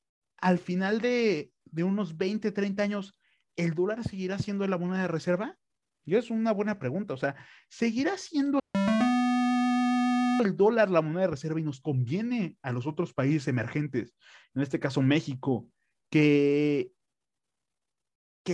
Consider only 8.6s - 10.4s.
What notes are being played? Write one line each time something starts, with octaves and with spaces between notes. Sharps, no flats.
G3
A3
B3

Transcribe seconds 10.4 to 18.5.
el dólar la moneda de reserva y nos conviene a los otros países emergentes, en este caso México, que que